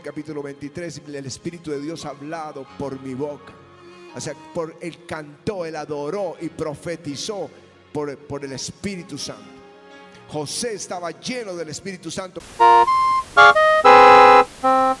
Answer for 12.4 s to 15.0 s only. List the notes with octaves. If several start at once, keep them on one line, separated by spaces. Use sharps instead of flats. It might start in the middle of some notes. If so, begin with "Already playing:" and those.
F4 A#4 A#5
C6
G#4 D5 F5 C#6 F6
D#5
C4 G#4 B4 E6
C4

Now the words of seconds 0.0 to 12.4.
capítulo 23, el Espíritu de Dios ha hablado por mi boca. O sea, por él cantó, él adoró y profetizó por, por el Espíritu Santo. José estaba lleno del Espíritu Santo